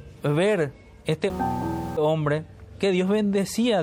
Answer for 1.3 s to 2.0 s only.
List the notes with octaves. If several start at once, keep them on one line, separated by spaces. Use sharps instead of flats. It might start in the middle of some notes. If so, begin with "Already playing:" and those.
Already playing: E2 F#3
B2 G5 A5
E2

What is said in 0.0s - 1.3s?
ver este